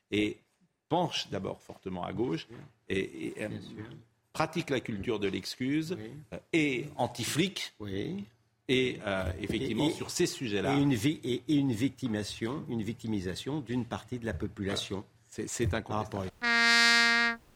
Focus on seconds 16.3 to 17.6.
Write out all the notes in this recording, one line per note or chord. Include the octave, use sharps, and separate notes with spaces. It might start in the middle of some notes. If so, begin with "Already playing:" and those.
A#3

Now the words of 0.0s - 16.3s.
est, penche d'abord fortement à gauche et, et, euh, pratique la culture de l'excuse euh, et anti-flic. Et euh, effectivement, Et- et- sur ces sujets-là. Et une, vi- et- et une victimisation, une victimisation d'une partie de la population. C'est, c'est incontestable.